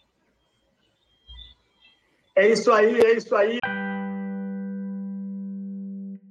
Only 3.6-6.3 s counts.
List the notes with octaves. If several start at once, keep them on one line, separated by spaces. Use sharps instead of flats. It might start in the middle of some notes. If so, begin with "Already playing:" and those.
G3 B4 G5